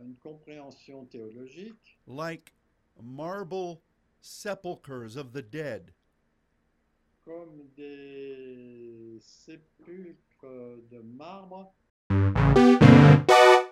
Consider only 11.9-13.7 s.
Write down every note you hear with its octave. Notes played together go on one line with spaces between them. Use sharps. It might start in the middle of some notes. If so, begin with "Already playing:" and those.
G2
A1 C#3
B3 G4
D2 G2 B2 D3 A#3 C4
F#4 B4 D#5 F#5 A5 D6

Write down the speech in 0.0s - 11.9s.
une compréhension théologique, like marble sepulchres of the dead, comme des sépulcres de marbre